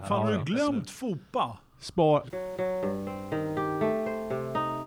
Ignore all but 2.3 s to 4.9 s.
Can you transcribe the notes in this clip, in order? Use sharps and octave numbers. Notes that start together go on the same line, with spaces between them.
F#3
F#3
G2
C4
D#3
G4
A3
C5
C3
D#4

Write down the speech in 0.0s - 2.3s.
här. Fan, har Ja, du glömt Fopa? Spar,